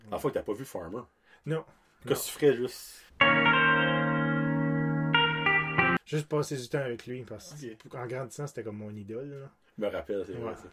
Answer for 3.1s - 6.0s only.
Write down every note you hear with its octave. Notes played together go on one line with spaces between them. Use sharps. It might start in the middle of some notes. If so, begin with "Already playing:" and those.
D#3 A#3 C#4 C#5
A#4
C5
A#4
G4
F3 C4 G4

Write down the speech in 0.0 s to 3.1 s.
Fois que t'as pas vu Farmer. Non, Qu'est-ce que tu ferais juste?